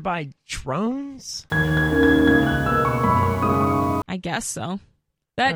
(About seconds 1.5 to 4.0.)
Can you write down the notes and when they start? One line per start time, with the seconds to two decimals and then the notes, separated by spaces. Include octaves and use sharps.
1.51 D#2 G#6
1.77 G#6
1.89 D#3 A#3 C#4
2.03 G#6
2.27 C#2 G#6
2.46 F#6
2.66 B2 A#3 E6
2.85 C#6
3.04 F#2 B5
3.23 C#6
3.42 C#3 G#3 D#4 D#6
3.61 C#6